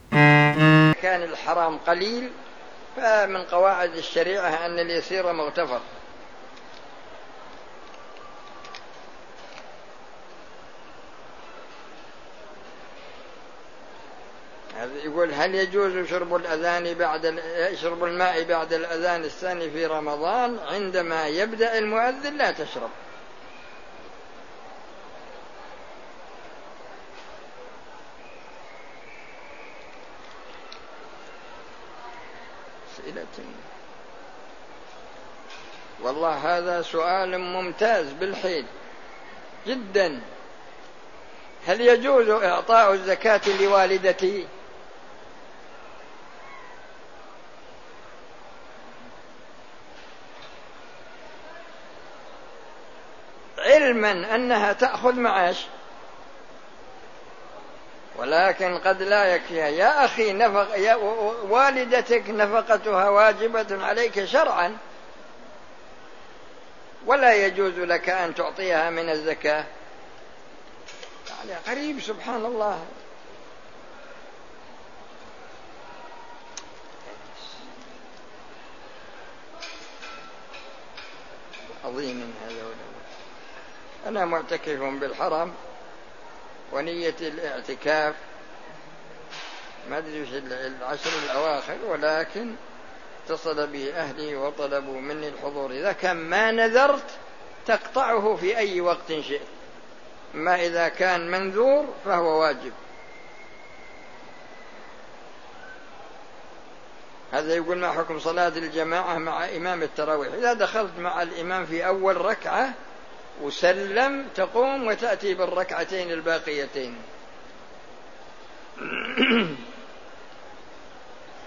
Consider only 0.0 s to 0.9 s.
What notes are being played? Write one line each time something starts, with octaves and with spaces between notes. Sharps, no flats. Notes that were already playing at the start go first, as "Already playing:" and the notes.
D3
D#3